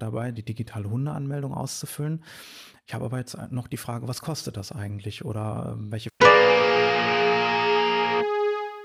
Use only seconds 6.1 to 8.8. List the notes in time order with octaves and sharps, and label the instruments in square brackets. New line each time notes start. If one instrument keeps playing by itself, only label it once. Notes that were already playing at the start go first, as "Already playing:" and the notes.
[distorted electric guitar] F3 A#3 [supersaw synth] G#4 [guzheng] B4 D5